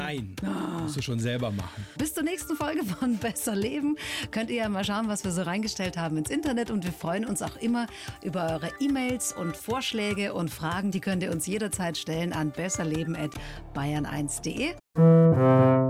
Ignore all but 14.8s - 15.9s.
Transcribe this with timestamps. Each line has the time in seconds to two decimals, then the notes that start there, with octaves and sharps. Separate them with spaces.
14.97 E3
15.37 C3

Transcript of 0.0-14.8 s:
Nein. Oh. Musst du schon selber machen. Bis zur nächsten Folge von Besser Leben könnt ihr ja mal schauen, was wir so reingestellt haben ins Internet. Und wir freuen uns auch immer über eure E-Mails und Vorschläge und Fragen. Die könnt ihr uns jederzeit stellen an besserleben.bayern1.de.